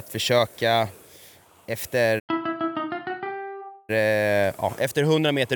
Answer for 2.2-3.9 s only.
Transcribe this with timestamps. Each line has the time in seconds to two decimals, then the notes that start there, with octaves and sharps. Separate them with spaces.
2.30 E4
2.45 E4
2.61 E4
2.77 D#4
2.92 F4
3.07 F#4
3.23 G4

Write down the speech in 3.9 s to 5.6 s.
eh, ja, efter 100 meter